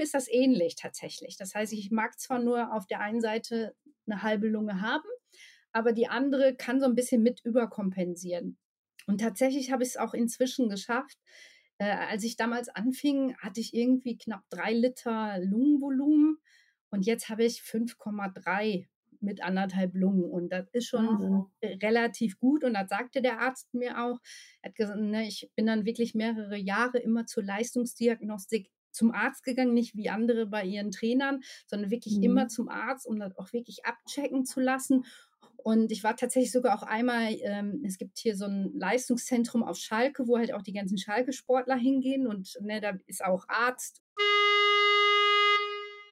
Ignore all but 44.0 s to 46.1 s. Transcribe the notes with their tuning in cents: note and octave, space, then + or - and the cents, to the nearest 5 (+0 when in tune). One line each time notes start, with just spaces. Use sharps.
G#4 -15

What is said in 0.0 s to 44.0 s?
ist das ähnlich tatsächlich. Das heißt, ich mag zwar nur auf der einen Seite eine halbe Lunge haben, aber die andere kann so ein bisschen mit überkompensieren. Und tatsächlich habe ich es auch inzwischen geschafft, äh, als ich damals anfing, hatte ich irgendwie knapp drei Liter Lungenvolumen und jetzt habe ich 5,3 mit anderthalb Lungen und das ist schon mhm. relativ gut und das sagte der Arzt mir auch. Er hat gesagt, ne, ich bin dann wirklich mehrere Jahre immer zur Leistungsdiagnostik zum Arzt gegangen, nicht wie andere bei ihren Trainern, sondern wirklich mhm. immer zum Arzt, um das auch wirklich abchecken zu lassen. Und ich war tatsächlich sogar auch einmal, ähm, es gibt hier so ein Leistungszentrum auf Schalke, wo halt auch die ganzen Schalke-Sportler hingehen und ne, da ist auch Arzt